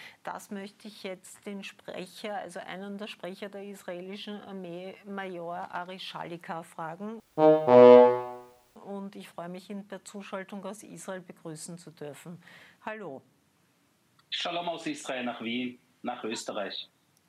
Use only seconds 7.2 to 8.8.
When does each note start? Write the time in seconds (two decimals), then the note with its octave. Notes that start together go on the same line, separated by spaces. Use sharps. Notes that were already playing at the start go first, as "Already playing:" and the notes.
7.38 D#3
7.68 B2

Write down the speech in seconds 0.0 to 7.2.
das möchte ich jetzt den Sprecher, also einen der Sprecher der israelischen Armee, Major Ari Shalika, fragen.